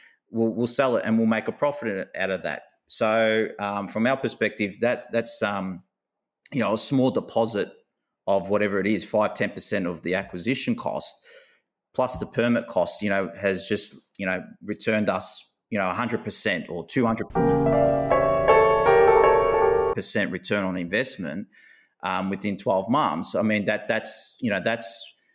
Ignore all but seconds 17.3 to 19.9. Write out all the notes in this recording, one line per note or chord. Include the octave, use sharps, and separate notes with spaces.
E2 C#3 G3 A#3 G4 A#4
E5
D5 F5
C#5 E5
A4 C#5
G4 A#4
G4
A4
A#4
A4 C#5
A4
G4 A#4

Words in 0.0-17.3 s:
we'll, we'll sell it, and we'll make a profit out of that. So um, from our perspective, that that's um, you know a small deposit of whatever it is, five ten percent of the acquisition cost plus the permit cost. You know, has just you know returned us you know hundred percent or two hundred